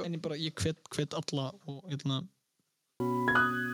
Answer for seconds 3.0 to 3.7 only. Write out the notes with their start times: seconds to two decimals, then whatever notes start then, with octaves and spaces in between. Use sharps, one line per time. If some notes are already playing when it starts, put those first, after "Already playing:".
Already playing: B2 C#4 B5
3.28 G#6
3.35 D#6 F#6